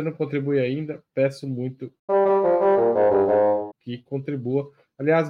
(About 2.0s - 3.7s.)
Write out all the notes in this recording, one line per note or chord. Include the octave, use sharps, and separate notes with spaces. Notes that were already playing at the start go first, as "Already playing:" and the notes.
G3
G3
F3
G3
A#2
G#2
G2
G#2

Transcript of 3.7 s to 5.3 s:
que contribua. Aliás,